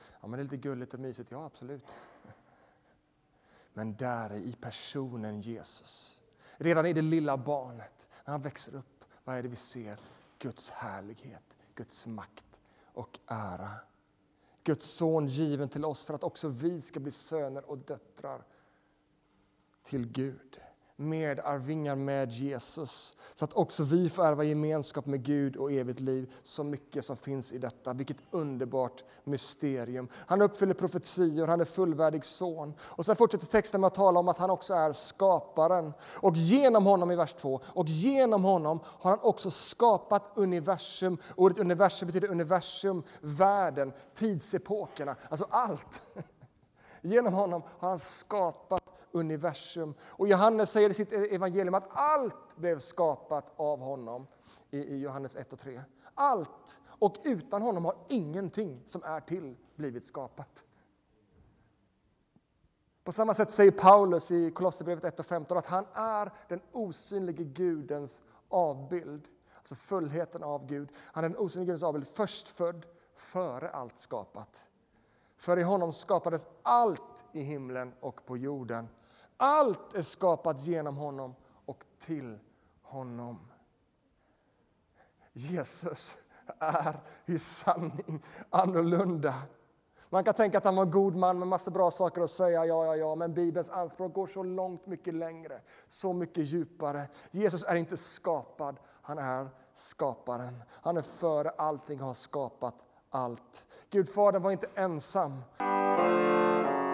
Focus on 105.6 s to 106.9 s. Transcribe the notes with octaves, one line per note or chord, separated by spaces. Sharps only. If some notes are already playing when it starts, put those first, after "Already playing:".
Already playing: G3 B3 D4 G4 B4
D3 F3 A3
F#2 C#3